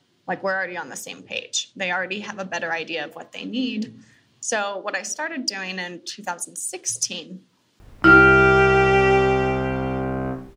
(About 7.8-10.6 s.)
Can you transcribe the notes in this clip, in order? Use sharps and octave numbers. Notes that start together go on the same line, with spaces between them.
C2 E4 G4 F6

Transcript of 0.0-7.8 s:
like we're already on the same page. They already have a better idea of what they need. So, what I started doing in 2016